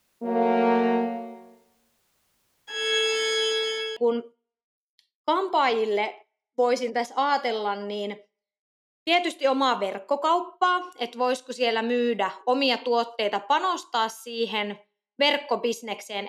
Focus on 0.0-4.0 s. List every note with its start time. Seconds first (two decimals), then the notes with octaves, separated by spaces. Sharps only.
0.23 F#3 A3 A#3
2.72 A4 G#6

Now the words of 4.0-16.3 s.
kun kampaajille voisin tässä ajatella, niin tietysti omaa verkkokauppaa, että voisiko siellä myydä omia tuotteita, panostaa siihen verkkobisnekseen